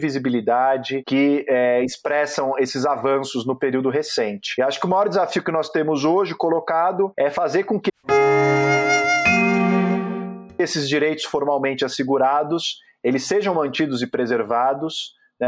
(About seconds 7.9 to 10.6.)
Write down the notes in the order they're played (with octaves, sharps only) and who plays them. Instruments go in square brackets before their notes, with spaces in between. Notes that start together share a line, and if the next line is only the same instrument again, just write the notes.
[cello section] C#3 D#4 [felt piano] G#4 [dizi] F5
[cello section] F#3 A#3 G4 [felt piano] D#7